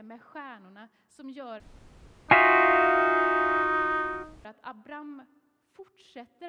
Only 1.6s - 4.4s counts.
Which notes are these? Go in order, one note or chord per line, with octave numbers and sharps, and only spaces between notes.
D#4 F4 F#4 E5 F5 G#5